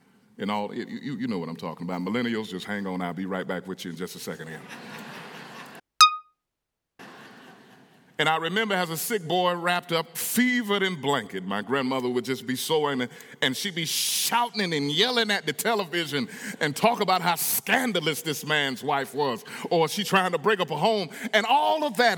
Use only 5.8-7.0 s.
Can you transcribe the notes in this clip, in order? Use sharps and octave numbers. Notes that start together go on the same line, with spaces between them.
D#6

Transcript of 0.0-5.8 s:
and all, you, you know what I'm talking about. Millennials, just hang on, I'll be right back with you in just a second here.